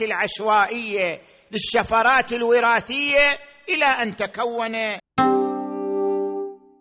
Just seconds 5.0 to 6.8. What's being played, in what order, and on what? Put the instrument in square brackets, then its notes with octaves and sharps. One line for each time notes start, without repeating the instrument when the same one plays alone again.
[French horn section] G3 D4 G4 [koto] C4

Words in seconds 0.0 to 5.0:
العشوائية للشفرات الوراثية إلى أن تكون